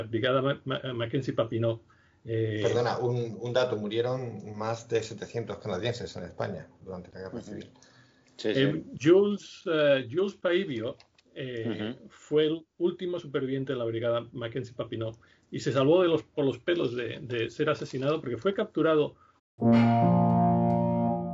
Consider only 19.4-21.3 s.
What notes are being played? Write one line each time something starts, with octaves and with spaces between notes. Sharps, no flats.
A#2 A#3
F3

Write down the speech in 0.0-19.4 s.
brigada Mackenzie Papineau. Perdona, un, dato, murieron más de 700 canadienses en España durante la guerra civil. Jules, Jules Paivio fue el último superviviente de la brigada Mackenzie Papineau y se salvó de los, por los pelos de, ser asesinado porque fue capturado